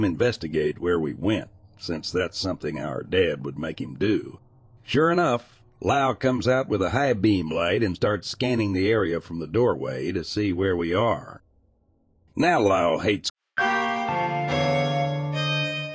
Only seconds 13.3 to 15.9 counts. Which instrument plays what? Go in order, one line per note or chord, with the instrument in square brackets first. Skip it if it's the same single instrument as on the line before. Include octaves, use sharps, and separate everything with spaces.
[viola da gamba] A#3 G4 [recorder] F5 [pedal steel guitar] B5 C#6 G6
[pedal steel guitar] D3 A5 [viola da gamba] F3
[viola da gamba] E2 C#5
[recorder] C5 [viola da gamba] D#5